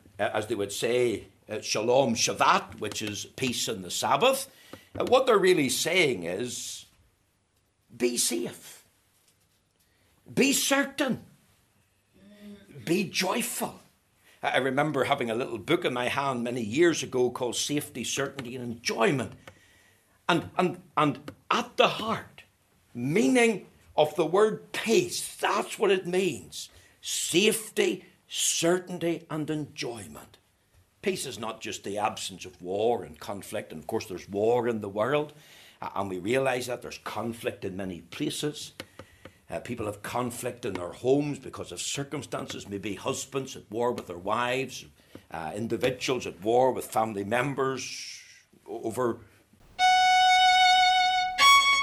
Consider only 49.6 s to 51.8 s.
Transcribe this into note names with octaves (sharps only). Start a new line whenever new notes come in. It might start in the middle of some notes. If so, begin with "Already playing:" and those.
F#5
C#6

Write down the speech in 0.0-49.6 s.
uh, as they would say, uh, shalom Shabbat, which is peace in the Sabbath. Uh, what they're really saying is be safe, be certain, be joyful. I remember having a little book in my hand many years ago called Safety, Certainty, and Enjoyment. And, and, and at the heart, meaning of the word peace. That's what it means safety, certainty, and enjoyment. Peace is not just the absence of war and conflict, and of course, there's war in the world, uh, and we realize that there's conflict in many places. Uh, people have conflict in their homes because of circumstances, maybe husbands at war with their wives, uh, individuals at war with family members over